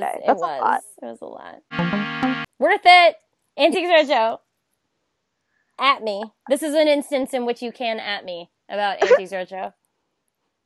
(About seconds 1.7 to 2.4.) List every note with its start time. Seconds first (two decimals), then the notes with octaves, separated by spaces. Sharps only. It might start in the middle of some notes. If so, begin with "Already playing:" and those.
Already playing: D#3 A#3 C#4
1.79 F3
1.93 G#3
2.23 C4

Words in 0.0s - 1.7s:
day. It That's was. a lot. It was a lot.